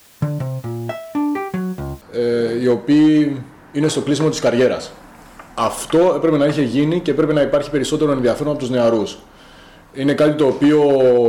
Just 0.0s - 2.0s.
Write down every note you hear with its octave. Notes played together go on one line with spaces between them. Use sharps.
D3
C3
A#2
E5
D4
G4
F#3
C#2